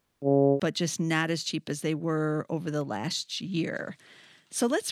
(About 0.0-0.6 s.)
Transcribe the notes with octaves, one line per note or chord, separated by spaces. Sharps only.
C#3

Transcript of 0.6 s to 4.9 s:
but just not as cheap as they were over the last year. So let's